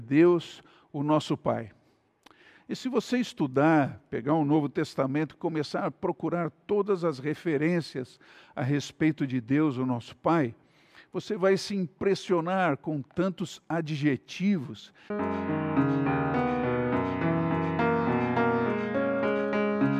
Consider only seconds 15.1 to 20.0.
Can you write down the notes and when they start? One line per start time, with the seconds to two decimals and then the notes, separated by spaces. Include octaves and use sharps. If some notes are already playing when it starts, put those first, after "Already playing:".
Already playing: G#3
15.19 F#2
15.48 D#3
15.77 C#3
16.06 D#2
16.34 B3
16.64 B2
16.92 F#2
17.21 E3
17.51 F#2
17.79 A#3
18.07 B2
18.36 A#3
18.65 G#3
18.94 C#4
19.23 G#3
19.53 G#3
19.81 C#3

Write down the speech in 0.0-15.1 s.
Deus, o nosso Pai. E se você estudar, pegar o um Novo Testamento e começar a procurar todas as referências a respeito de Deus, o nosso Pai, você vai se impressionar com tantos adjetivos